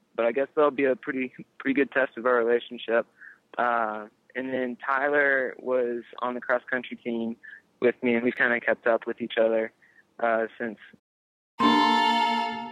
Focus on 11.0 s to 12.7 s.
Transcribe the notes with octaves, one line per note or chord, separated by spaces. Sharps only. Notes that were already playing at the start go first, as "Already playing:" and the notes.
A#3 D4 G4 A4 F5 A#5 C6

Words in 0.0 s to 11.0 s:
but I guess that'll be a pretty pretty good test of our relationship. Uh, and then Tyler was on the cross country team with me, and we've kind of kept up with each other uh, since